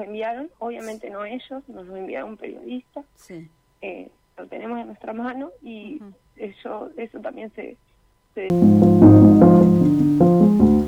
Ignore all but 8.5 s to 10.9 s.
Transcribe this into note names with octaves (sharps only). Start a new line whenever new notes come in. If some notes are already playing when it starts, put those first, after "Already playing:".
Already playing: F3
G#2
F3
G#1 D#4
G#2
F3
F3
D3
D3
F3
G#3
D2